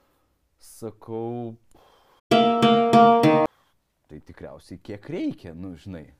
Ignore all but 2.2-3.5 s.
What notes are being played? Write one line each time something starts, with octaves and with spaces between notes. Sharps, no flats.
A#3 E5
A#3
A#3
D#3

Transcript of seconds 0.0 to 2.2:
Sakau,